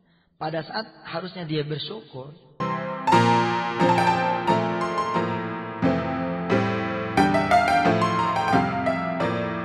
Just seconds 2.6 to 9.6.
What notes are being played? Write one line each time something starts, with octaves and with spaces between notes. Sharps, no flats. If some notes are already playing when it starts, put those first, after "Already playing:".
Already playing: C3 E3 G3 C4 C6
A5
A#2 F3 A#3 A#5
A#2 F3 C4 A#5
A5
G5
A5
A#2 F3 A3 A#5
C6
C6
A2 F3 A#3 A#5
F2 C3 E3 A3 C4
A2 G3 C4
E2 D3 G3 G5
E5
F5
G5
A2 F3 A3
C6
A#5
G5
G5
F2 C3 G3 F5
E5
A2 F3 A#3 D5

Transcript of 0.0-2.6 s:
Pada saat harusnya dia bersyukur